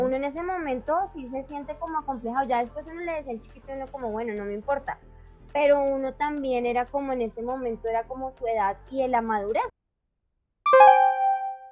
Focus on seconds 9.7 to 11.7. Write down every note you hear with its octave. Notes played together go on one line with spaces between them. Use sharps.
D6
C5
G#5
G5